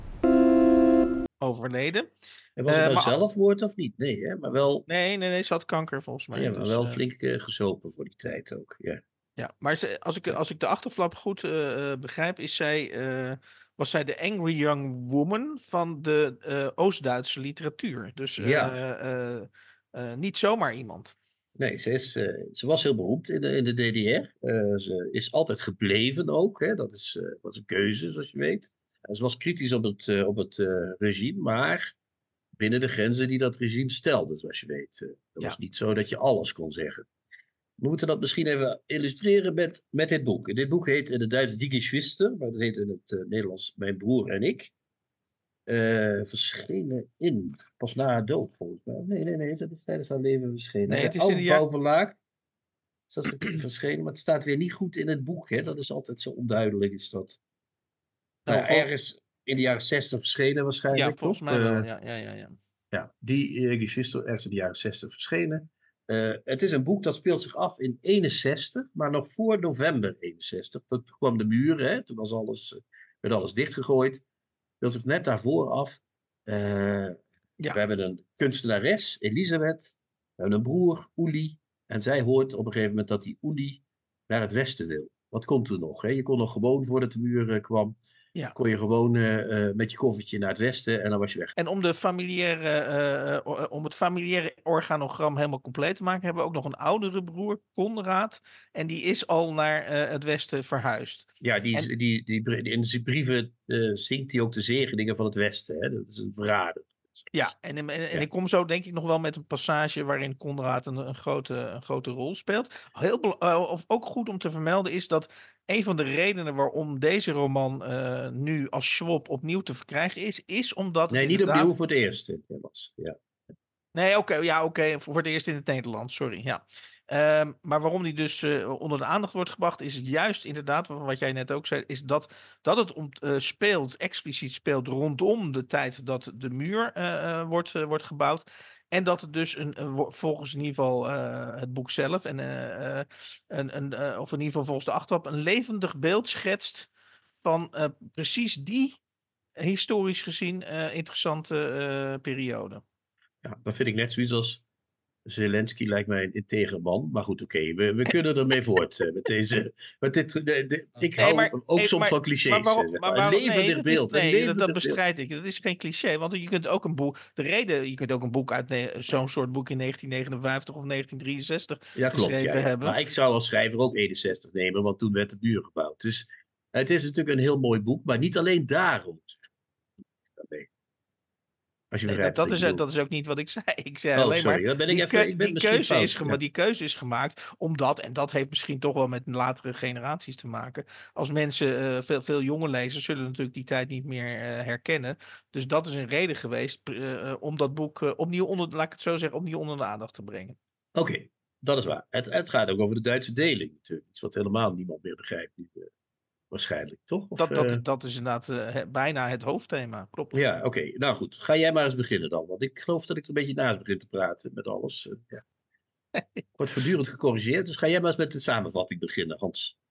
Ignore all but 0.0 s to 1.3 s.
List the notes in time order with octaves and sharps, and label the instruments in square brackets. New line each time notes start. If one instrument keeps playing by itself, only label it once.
[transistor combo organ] C4 E4 F4